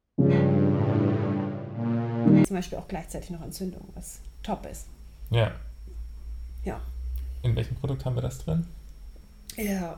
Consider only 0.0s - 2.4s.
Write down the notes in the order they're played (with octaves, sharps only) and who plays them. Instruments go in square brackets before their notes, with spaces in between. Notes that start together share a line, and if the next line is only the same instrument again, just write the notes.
[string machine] G2 [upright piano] C#3 F3 G#3 C#4
[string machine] A2
A#2
[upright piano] D#3 G3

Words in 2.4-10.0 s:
zum Beispiel auch gleichzeitig noch Entzündung, was top ist. Ja. Ja. In welchem Produkt haben wir das drin? Ja,